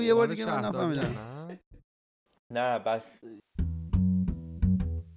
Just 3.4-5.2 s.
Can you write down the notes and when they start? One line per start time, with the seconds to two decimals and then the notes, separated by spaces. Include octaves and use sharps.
3.59 E2
3.93 F#2
4.28 E2
4.62 F#2
4.80 E2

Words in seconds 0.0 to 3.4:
یه بار دیگه من نفهمیدم. نه؟ بس